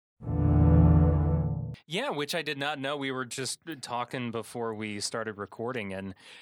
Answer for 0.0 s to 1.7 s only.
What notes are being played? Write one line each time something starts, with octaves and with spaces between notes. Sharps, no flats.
A1 E2 A#2 D3 E3